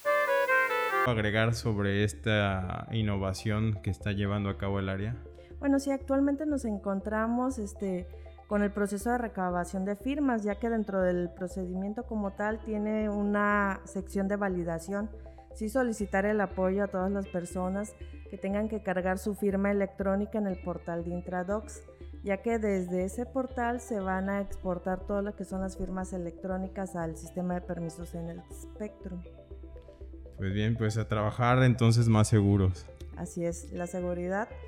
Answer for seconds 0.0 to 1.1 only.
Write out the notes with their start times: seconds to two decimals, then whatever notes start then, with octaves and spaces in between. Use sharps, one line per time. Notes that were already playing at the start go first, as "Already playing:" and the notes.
0.04 G#2 C5 D5
0.26 B4 C#5
0.47 G#2 A#4 C5
0.69 A4 B4
0.90 F3 F4 G4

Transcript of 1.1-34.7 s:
agregar sobre esta innovación que está llevando a cabo el área? Bueno, sí, actualmente nos encontramos este, con el proceso de recabación de firmas, ya que dentro del procedimiento como tal tiene una sección de validación. Sí solicitar el apoyo a todas las personas que tengan que cargar su firma electrónica en el portal de Intradocs ya que desde ese portal se van a exportar todo lo que son las firmas electrónicas al sistema de permisos en el Spectrum. Pues bien, pues a trabajar entonces más seguros. Así es, la seguridad